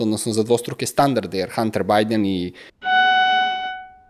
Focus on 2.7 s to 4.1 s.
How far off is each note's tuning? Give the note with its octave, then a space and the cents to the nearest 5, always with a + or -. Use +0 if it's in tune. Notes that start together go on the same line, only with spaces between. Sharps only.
F#5 +15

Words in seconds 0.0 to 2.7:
odnosno za dvostruke standarde, jer Hunter Biden i